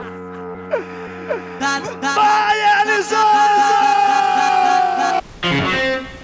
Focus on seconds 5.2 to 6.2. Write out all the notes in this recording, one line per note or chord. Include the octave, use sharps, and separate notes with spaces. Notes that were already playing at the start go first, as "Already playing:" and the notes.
F3
C#3
F#2
F#3
C4